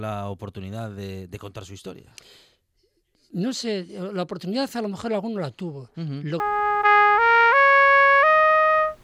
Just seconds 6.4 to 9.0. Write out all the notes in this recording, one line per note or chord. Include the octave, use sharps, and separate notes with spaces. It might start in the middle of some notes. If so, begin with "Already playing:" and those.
Already playing: G#4
G#4
A#4
C#5
D#5